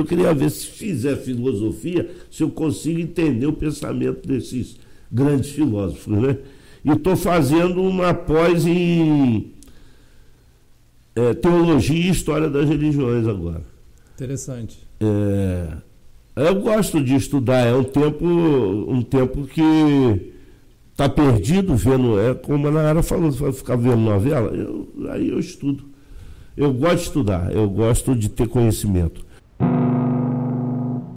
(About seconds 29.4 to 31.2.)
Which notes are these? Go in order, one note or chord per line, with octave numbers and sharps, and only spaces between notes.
B2 D3 F3 B3